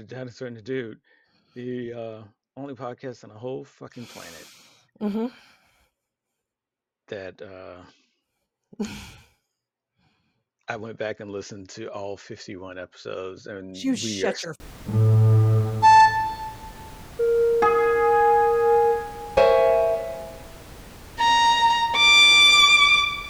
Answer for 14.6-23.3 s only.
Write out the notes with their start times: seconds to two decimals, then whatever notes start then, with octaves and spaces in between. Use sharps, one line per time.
14.87 A2
15.83 A5
17.19 A#4
17.62 G#4
19.37 A#4 C5 C#5 E5 G#5
21.20 A#5
21.97 D6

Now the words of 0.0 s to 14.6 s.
dinosaur and the dude the uh only podcast on the whole fucking planet hmm that uh I went back and listened to all 51 episodes and You shut your